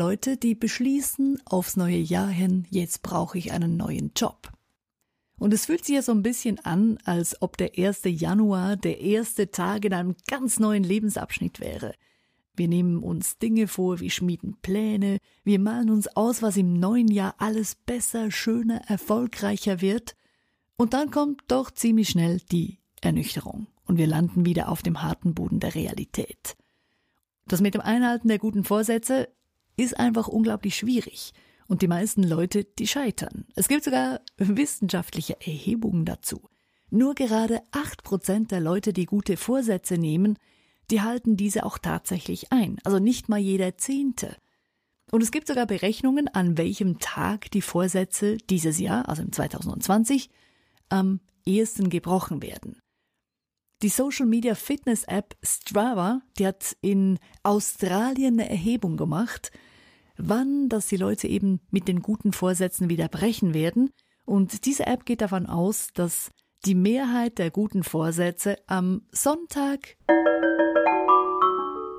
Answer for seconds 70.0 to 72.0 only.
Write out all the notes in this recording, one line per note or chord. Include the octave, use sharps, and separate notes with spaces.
E4 D5 F#5
B4 D5
E4 C#5
E4 D5
B4 D5
F#5 A5
F#4
F#4 B5 D6
F#4
F#4 C#6 E6
D4
A4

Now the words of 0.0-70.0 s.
Leute, die beschließen aufs neue Jahr hin, jetzt brauche ich einen neuen Job. Und es fühlt sich ja so ein bisschen an, als ob der 1. Januar der erste Tag in einem ganz neuen Lebensabschnitt wäre. Wir nehmen uns Dinge vor, wir schmieden Pläne, wir malen uns aus, was im neuen Jahr alles besser, schöner, erfolgreicher wird. Und dann kommt doch ziemlich schnell die Ernüchterung und wir landen wieder auf dem harten Boden der Realität. Das mit dem Einhalten der guten Vorsätze ist einfach unglaublich schwierig. Und die meisten Leute, die scheitern. Es gibt sogar wissenschaftliche Erhebungen dazu. Nur gerade acht Prozent der Leute, die gute Vorsätze nehmen, die halten diese auch tatsächlich ein. Also nicht mal jeder Zehnte. Und es gibt sogar Berechnungen, an welchem Tag die Vorsätze dieses Jahr, also im 2020, am ehesten gebrochen werden. Die Social Media Fitness App Strava, die hat in Australien eine Erhebung gemacht wann dass die Leute eben mit den guten Vorsätzen wieder brechen werden. Und diese App geht davon aus, dass die Mehrheit der guten Vorsätze am Sonntag,